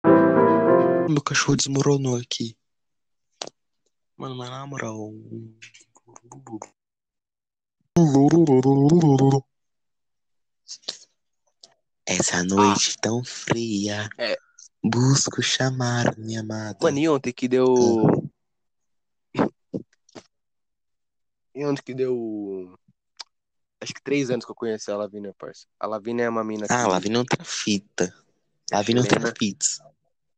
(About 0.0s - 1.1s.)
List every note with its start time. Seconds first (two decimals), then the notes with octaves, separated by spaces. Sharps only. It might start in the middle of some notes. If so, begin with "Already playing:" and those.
0.04 A2 E3 G3 C4
0.36 A2 G3 A#3 E4
0.67 C3 F3 C4 F4